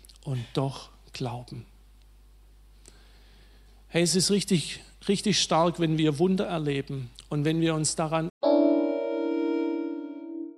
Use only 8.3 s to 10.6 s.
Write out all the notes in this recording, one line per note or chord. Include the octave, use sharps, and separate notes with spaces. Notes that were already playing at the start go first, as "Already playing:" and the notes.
C#4 D4 E4 A#4